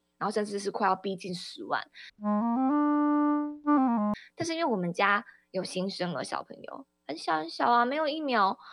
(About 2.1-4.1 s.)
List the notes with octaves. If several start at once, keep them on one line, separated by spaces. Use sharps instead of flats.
G#3
A#3
C4
D4
D4
C4
A#3
G#3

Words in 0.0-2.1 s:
然后甚至是快要逼近十万。